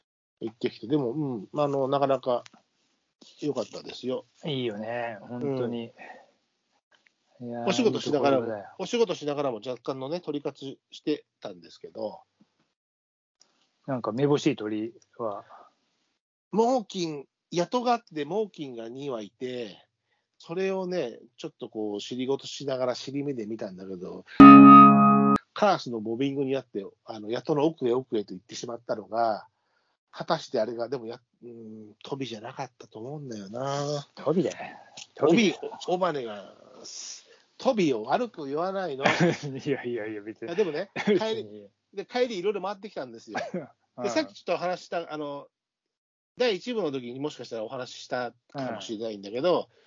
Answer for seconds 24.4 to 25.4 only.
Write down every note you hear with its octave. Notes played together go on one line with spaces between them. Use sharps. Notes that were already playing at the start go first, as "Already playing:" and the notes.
Already playing: C#3 G#3 C#4 D#6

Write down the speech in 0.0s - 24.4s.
行ってきて、でも、うん、あの、なかなか良かったですよ。やいいよね、本当に。いやーお仕事しながらもいいお仕事しながらも若干のね、取り活してたんですけど、なんか、めぼしい鳥は、猛禽、雇があって猛禽が2羽いて、それをね、ちょっとこう、尻ごとしながら尻目で見たんだけど、